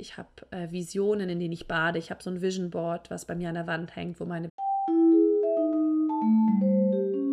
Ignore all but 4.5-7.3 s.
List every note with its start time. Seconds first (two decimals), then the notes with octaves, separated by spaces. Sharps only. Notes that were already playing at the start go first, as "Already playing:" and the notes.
4.58 G5
4.88 E4
5.12 G#4
5.43 E5
5.57 D#4
5.73 D#4
6.09 A5
6.22 A3
6.48 G3
6.61 C5
6.93 G4
7.14 C#4